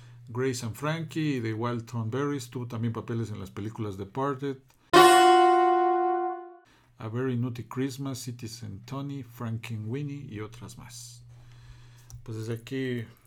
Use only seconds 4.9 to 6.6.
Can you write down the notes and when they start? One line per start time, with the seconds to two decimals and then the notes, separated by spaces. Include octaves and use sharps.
4.93 F4 F#4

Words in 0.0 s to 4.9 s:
Grace and Frankie y The Wild Thornberries. Tuvo también papeles en las películas Departed,